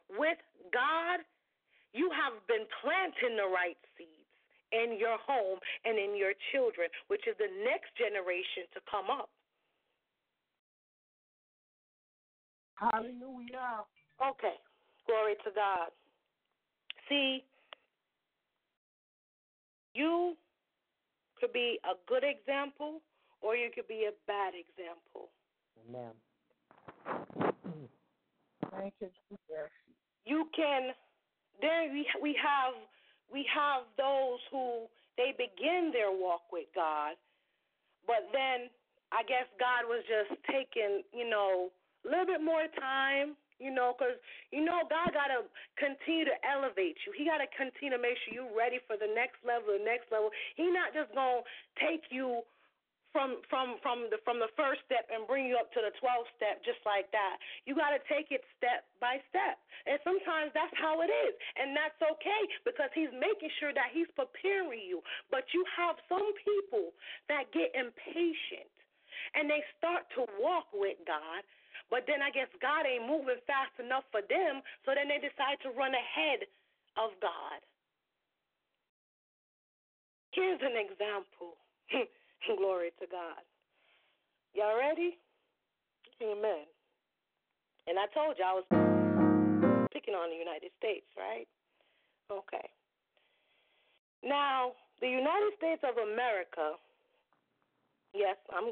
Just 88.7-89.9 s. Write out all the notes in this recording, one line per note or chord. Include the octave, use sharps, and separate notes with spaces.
G#2 F3 A#3 D#4
G#2 F3 A#3 D#4
A#2 G3 C4 F4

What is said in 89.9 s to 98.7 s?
picking on the United States, right? Okay. Now, the United States of America, yes, I'm